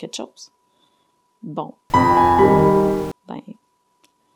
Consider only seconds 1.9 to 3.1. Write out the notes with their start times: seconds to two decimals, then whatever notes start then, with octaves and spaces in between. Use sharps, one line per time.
1.94 F2 B5
2.17 G#5
2.38 D#3 G3 B5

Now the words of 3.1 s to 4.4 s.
ben.